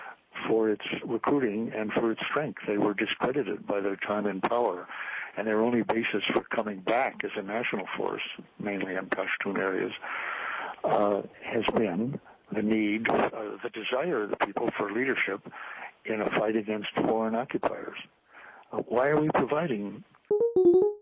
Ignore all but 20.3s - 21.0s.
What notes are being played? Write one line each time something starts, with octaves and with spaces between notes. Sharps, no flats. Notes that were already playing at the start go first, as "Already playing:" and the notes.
G#4
A#4
F#4
F4
F#4
G#4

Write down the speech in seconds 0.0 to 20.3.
for its recruiting and for its strength. They were discredited by their time in power, and their only basis for coming back as a national force, mainly in Pashtun areas, uh, has been the need, uh, the desire of the people for leadership in a fight against foreign occupiers. Uh, why are we providing